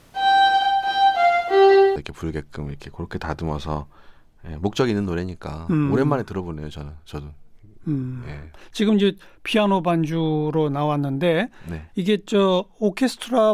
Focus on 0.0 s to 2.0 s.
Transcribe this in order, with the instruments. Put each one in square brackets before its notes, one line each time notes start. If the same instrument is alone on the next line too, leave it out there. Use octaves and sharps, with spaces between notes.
[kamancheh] G5
G5
F5
G4